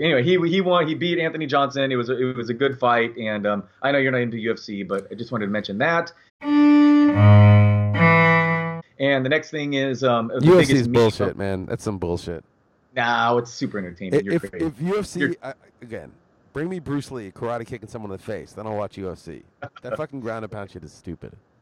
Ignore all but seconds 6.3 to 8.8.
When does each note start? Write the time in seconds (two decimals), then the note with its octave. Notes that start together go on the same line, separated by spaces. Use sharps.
6.44 D4
7.12 G#2
7.95 E3